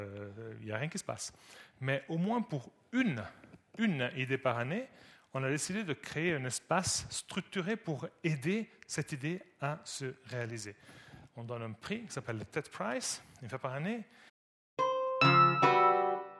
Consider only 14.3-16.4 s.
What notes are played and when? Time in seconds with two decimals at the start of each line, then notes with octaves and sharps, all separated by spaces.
14.79 C5
15.21 C#3 F3 E6
15.62 G3 F#4 B4